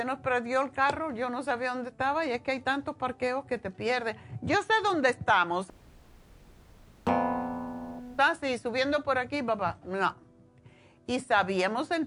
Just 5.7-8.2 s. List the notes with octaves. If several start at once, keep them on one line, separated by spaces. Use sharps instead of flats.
F2 A#2 B3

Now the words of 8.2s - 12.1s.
así, ¿ah? subiendo por aquí, papá. No. Y sabíamos el